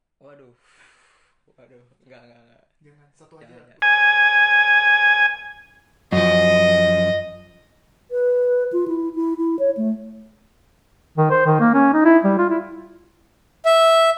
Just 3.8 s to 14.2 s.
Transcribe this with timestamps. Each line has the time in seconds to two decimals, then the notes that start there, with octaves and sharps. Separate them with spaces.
3.82 G#5
6.12 F#2 F3 D#5
8.11 B4
8.73 F4
8.88 E4
9.15 E4
9.37 E4
9.59 C#5
9.77 A3
11.17 D#3
11.30 C5
11.46 D#3
11.60 A#3
11.74 C#4
11.93 D#4
12.05 E4
12.24 G3
12.38 F4
12.49 E4
13.65 E5